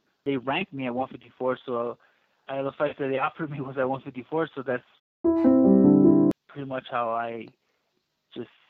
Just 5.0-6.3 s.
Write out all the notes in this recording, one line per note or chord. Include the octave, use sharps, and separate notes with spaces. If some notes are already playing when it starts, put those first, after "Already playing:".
E4
C4
G3
D3
E4